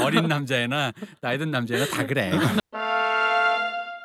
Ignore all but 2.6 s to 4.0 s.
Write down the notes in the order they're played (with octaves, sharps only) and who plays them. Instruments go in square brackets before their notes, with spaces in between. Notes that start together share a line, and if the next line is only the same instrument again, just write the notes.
[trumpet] A3 [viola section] F5